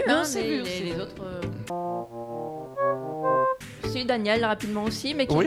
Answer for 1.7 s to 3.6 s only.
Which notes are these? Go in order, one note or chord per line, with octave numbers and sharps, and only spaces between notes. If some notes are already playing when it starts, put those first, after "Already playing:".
Already playing: F3
A#2
A#2
D#3
C3
C3 C#5
D#3
C3 C5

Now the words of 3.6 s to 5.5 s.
Si, Daniel rapidement aussi, mais Oui.